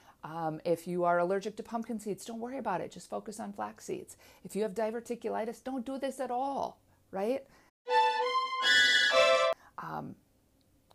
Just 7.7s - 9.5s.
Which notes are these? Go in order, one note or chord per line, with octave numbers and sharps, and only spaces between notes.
B4 A5
C6
F#6 G#6 A6 B6
C5 D5 E5 D6 E6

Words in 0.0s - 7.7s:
Um, if you are allergic to pumpkin seeds, don't worry about it. Just focus on flax seeds. If you have diverticulitis, don't do this at all, right?